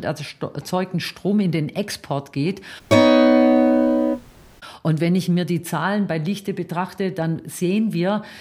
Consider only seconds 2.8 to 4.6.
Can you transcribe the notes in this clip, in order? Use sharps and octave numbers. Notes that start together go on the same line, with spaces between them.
B3 D#4 C#5